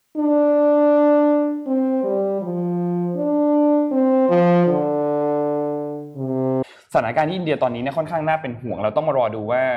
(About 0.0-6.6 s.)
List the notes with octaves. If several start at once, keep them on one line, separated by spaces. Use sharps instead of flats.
D4
C4
G3
F3
D4
C4
F3
D3
C3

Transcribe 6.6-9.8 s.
สถานการณ์ที่อินเดียตอนนี้เนี่ยค่อนข้างน่าเป็นห่วง เราต้องมารอดูว่า